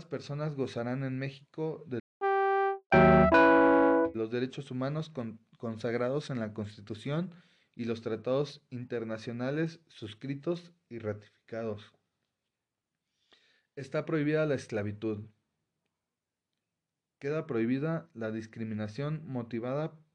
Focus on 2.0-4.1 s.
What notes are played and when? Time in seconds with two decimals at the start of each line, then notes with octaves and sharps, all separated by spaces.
2.22 G4
2.92 D#2 F#3 E5 G5
3.32 C#4 E4 B4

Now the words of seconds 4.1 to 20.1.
los derechos humanos consagrados en la Constitución y los tratados internacionales suscritos y ratificados. Está prohibida la esclavitud. Queda prohibida la discriminación motivada